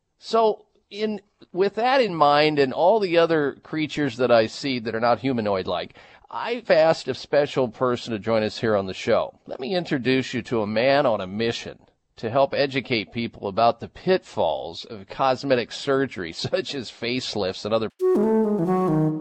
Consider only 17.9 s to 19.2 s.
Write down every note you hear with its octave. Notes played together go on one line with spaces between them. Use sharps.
F#4
G#3
A3
G#3
E3
F#3
D#3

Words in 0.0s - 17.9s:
So in with that in mind, and all the other creatures that I see that are not humanoid like, I've asked a special person to join us here on the show. Let me introduce you to a man on a mission to help educate people about the pitfalls of cosmetic surgery, such as facelifts and other